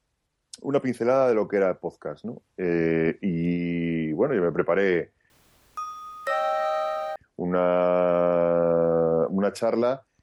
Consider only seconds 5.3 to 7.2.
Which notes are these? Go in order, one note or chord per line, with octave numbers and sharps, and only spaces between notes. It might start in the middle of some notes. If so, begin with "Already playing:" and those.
D#6
C#5 D#5 G5 E6 A#6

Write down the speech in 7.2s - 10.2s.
una, una charla